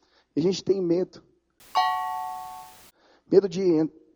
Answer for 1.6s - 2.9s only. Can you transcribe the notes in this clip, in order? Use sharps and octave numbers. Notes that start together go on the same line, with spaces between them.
F#5 A5 C#6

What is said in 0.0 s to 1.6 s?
e a gente tem medo.